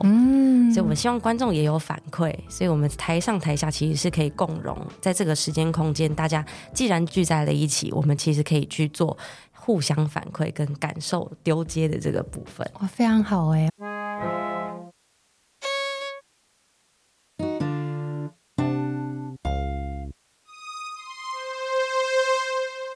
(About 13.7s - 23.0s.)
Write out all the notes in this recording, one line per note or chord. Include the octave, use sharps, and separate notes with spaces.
G#3 G#4
F3 E5
C#5
D#4 F#4
D3 D4 F4
C3 D4 F#5 A5
C#2 F5
D#6
C6
C5